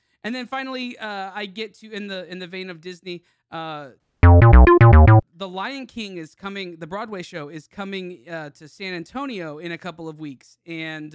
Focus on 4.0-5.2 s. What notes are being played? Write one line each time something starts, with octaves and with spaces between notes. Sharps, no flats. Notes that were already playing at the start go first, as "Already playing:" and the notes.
F2
A#2
B1
F4
A#2
D#2
A2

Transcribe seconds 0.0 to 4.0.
and then finally, uh, I get to in the in the vein of Disney, uh,